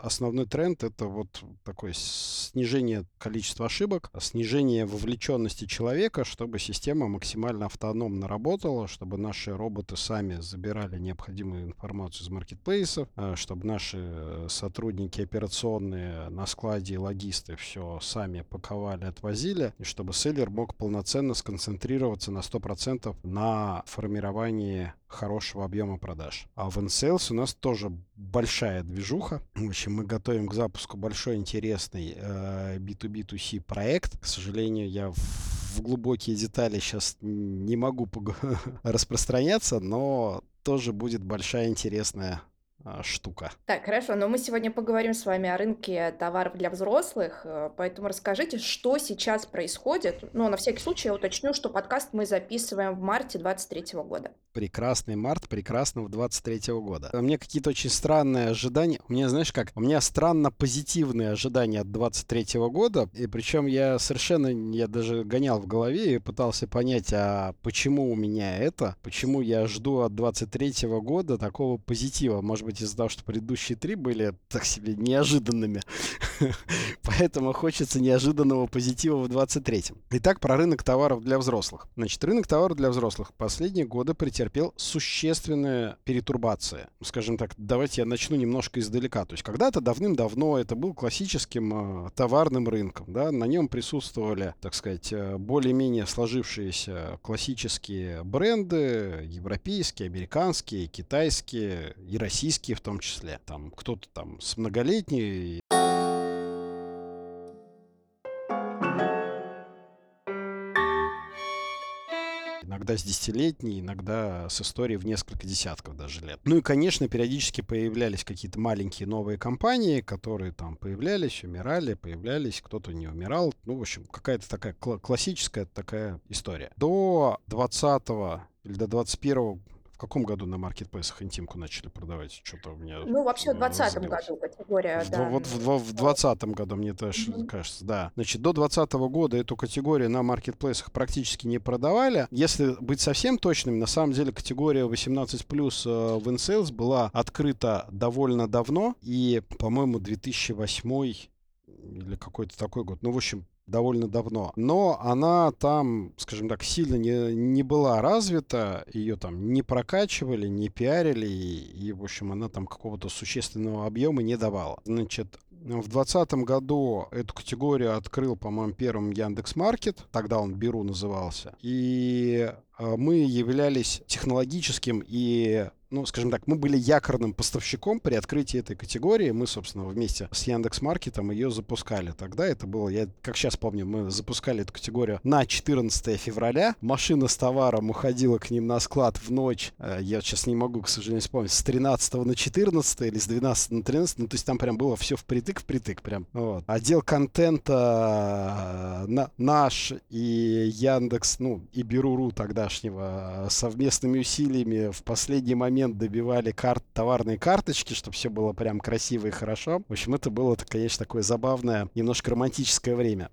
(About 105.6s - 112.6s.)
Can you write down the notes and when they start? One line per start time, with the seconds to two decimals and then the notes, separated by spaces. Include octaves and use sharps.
105.71 F2 F#4
108.25 C5
108.49 G#3 B3 F5 G#5 C#6
108.80 F2 C#3 F3 C#6 F#6 E7
108.97 F#3 C4 A4 D#5 F#5 G#6
110.27 G3
110.76 D#2 G4 A5 C#6 A6 A#6
111.32 D5 C#6
112.09 E4